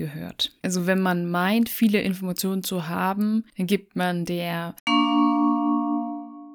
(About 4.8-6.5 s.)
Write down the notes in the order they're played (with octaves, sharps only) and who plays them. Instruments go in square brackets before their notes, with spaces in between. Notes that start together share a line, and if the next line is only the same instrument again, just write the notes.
[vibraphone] A#3 D4 F5 C#6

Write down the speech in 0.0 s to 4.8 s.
gehört. Also wenn man meint, viele Informationen zu haben, dann gibt man der